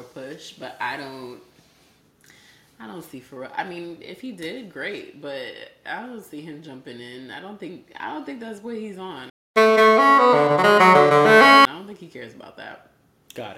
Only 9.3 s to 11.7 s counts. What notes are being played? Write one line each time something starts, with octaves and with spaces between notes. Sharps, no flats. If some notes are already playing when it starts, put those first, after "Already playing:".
A3
A3
C#4
B3
D3
D3
F#3
G#3
F#3
D3
D3
A3
C#4